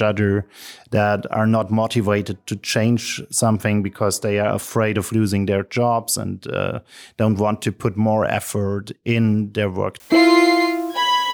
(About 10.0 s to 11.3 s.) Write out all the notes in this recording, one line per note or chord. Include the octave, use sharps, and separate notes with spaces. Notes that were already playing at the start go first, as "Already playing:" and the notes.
E4 F4 C7
B5 G#6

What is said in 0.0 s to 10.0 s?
other that are not motivated to change something because they are afraid of losing their jobs and uh, don't want to put more effort in their work